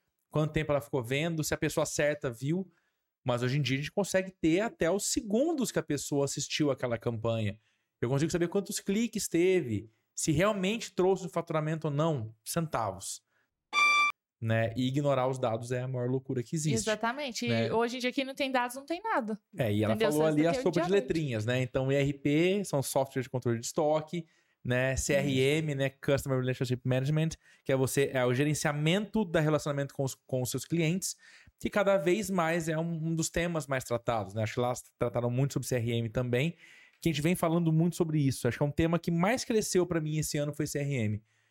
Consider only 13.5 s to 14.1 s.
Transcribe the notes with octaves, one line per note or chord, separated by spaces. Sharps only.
D6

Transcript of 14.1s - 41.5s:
Né? E ignorar os dados é a maior loucura que existe. Exatamente. Né? E hoje em dia aqui não tem dados, não tem nada. É, e ela Entendeu? falou ali a sopa de letrinhas, né? Então, ERP são softwares de controle de estoque, né? CRM, né? Customer Relationship Management, que é você é o gerenciamento da relacionamento com os, com os seus clientes, que cada vez mais é um, um dos temas mais tratados, né? Acho que lá trataram muito sobre CRM também que a gente vem falando muito sobre isso. Acho que é um tema que mais cresceu para mim esse ano foi CRM.